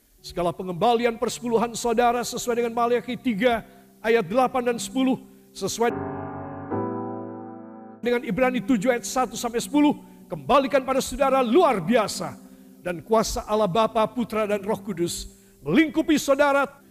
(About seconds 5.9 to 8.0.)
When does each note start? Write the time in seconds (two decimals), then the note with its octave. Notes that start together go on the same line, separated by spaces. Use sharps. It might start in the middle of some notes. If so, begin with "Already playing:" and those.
Already playing: G1 F#2 C#3 G3
6.71 A2 G3 B3 E4